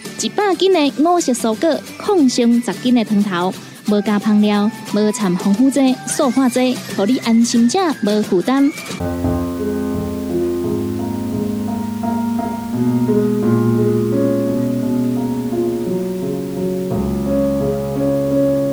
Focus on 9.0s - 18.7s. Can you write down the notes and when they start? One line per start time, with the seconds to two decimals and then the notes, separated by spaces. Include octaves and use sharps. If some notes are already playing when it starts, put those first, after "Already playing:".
Already playing: F2
9.24 F2
9.59 G#3
9.94 F2
10.29 F3
10.64 G#2
10.99 A#3
11.33 G#2
11.68 A#3
12.03 A#3
12.38 A#3
12.73 B2
13.08 G#3
13.42 A#2
13.78 G#3
14.12 C#4
14.47 B2
14.82 B2
15.16 A#3
15.52 F4
15.86 F#3
16.22 C#3
16.57 F#3
16.91 C#2
17.26 C#4
17.60 C#3
17.96 C#4
18.31 C#4